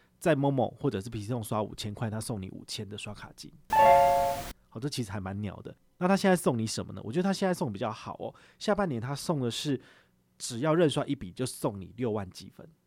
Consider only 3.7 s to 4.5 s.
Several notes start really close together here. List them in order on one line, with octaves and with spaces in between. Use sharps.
A5 D5 C#5 E5 F5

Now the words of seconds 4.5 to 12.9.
好，这其实还蛮鸟的。那他现在送你什么呢？我觉得他现在送比较好哦。下半年他送的是只要认刷一笔就送你六万积分。